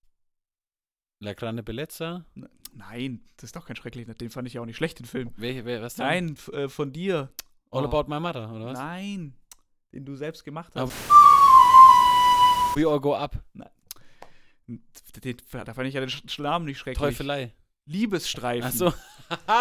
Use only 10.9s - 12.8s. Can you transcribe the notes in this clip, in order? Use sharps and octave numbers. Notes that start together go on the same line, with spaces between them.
D6
C#6
C#6
C6
B5
C6
B5